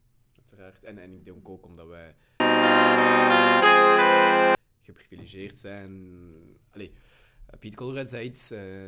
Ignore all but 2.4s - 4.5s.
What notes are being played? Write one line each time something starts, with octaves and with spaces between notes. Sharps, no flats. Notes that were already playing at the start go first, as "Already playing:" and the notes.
Already playing: B2 G3 C4 D#4
F4
D#4
F4
F3 G#3 C4 G#4
B4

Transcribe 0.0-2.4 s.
Uiteraard. En, en ik denk ook omdat wij